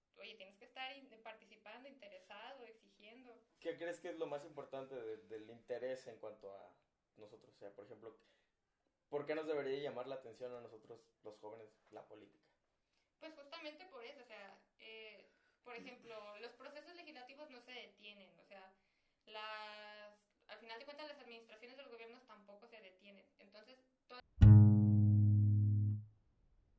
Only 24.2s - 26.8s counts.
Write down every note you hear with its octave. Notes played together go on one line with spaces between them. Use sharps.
G#2 B2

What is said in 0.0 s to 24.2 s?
oye, tienes que estar participando, interesado, exigiendo. ¿Qué crees que es lo más importante de- del interés en cuanto a nosotros? O sea, por ejemplo, ¿por qué nos debería llamar la atención a nosotros los jóvenes la política? Pues justamente por eso, o sea, eh, por ejemplo, los procesos legislativos no se detienen, o sea, las, al final de cuentas las administraciones de los gobiernos tampoco se detienen, entonces todo